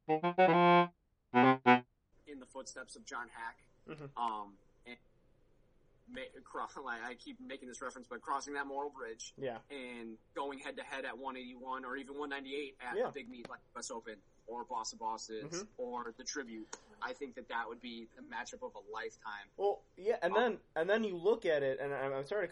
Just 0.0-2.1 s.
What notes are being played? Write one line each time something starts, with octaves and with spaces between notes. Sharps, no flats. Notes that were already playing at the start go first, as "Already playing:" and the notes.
D#3
F3
F#3
E3
F3
B2
C3
B2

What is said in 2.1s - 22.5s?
in the footsteps of John Haack. Mhm. Um, ma- cro- like, I keep making this reference, but crossing that moral bridge yeah, and going head to head at 181 or even 198 at Yeah. a big meet like US Open or Boss of Bosses Mhm. or the Tribute. I think that that would be the matchup of a lifetime. Well, yeah, and then and then you look at it, and I'm, I'm sorry to